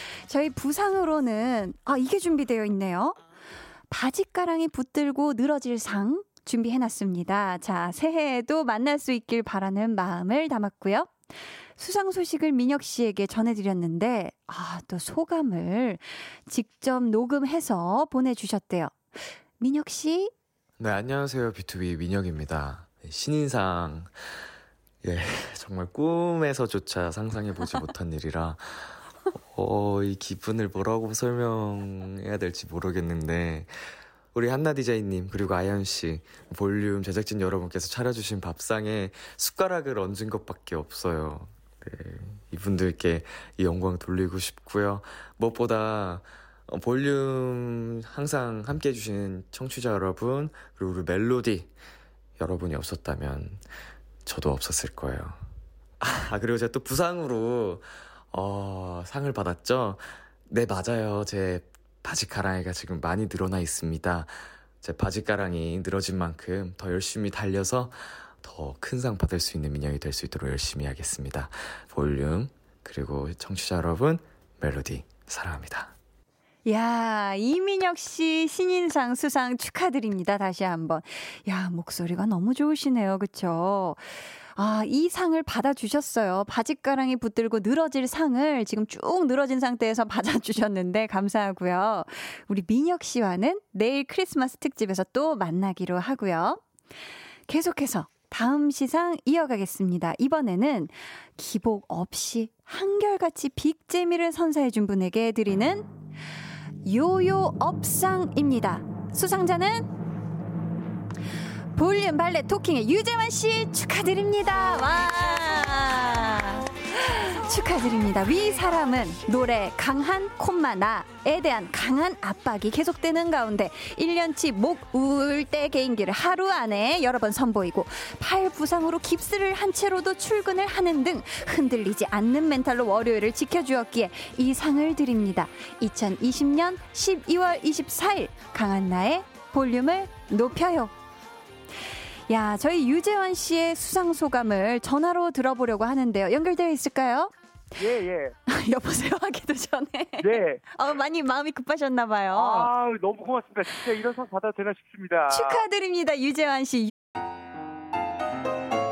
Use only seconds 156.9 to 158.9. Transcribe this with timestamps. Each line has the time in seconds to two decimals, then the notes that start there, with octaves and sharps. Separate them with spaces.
157.15 F2 F#5 A#5
157.54 D#3
157.93 F2 F5 A5
158.19 D#5 F#5
158.32 C3
158.45 C5 D#5
158.71 A2 C#5 F5